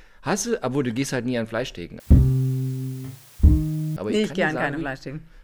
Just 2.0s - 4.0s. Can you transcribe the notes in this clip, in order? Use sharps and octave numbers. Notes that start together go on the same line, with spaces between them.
C3
D#3